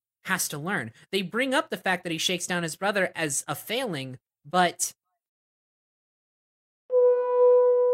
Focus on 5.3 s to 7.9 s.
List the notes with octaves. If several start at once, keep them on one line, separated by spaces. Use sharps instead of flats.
B4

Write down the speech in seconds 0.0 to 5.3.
has to learn they bring up the fact that he shakes down his brother as a failing but